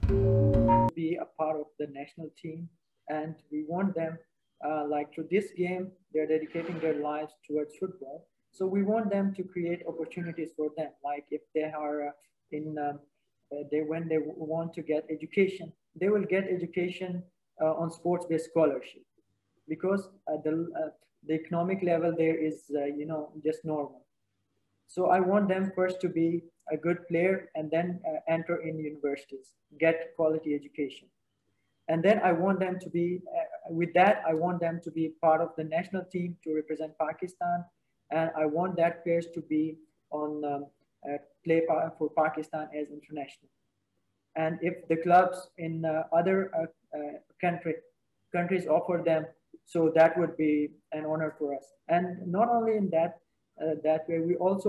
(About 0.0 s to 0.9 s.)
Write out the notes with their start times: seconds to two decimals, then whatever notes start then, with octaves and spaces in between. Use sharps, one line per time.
0.03 G2
0.09 A2 G4
0.24 C#5
0.39 D4
0.53 A#2 C#5
0.68 A#5